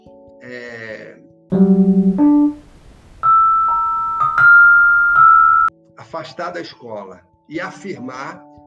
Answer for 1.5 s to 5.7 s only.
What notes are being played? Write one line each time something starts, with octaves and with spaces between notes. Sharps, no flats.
F#3 G3
D4
E6
A#5
D#6
F6
E6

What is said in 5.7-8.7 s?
afastar da escola e afirmar